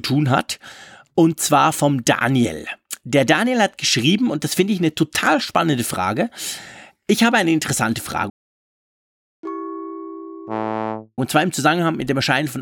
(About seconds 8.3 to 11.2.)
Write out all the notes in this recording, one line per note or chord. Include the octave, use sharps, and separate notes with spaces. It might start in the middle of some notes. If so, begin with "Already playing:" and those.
E4 G4 C#6
A2